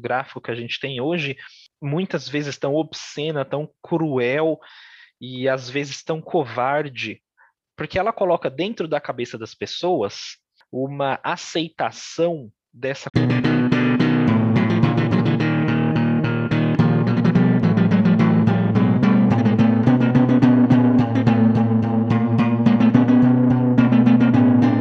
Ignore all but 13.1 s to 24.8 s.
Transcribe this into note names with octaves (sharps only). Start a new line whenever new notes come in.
B2 D#3
D3
B2 D#3
B2 D3
B2 D#3
A2
A2 F#3
F3
A#2 D3 E3
D3 E3
A#2 E3 F#3
D#3
D3 E3
A#2 D#3
A#2
A#2
A#2
A#2 D#3
A#2 D#3 F3
B2 F#3
F3
E3 F#3
B2 F3 G3
A2 E3 F#3
F3 G3
A2 F#3 G#3
F3 G3
A2 E3 F#3
A2 F3 G3
B2 F#3 G#3
B2 G3 A3
A2 A#3
B3
G#3 A#3
A2 A3 B3
B2 B3 C#4
A#3 C4
B2 B3 C#4
B3 C#4
A#2 B3 C#4
A#2 B3 C#4
A2
C4
A2 A3 B3
A2
A2
A#2
A#2
A#2 G#3 A#3
A3 B3
A#2 B3 C#4
B3 C#4
B2
B2
B2 A#3 C4
A3 B3
B2 A3 B3
A#3 C4
A2 B3 C#4
A2 C4 D4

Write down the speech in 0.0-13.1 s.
gráfico que a gente tem hoje, muitas vezes tão obscena, tão cruel e às vezes tão covarde, porque ela coloca dentro da cabeça das pessoas uma aceitação dessa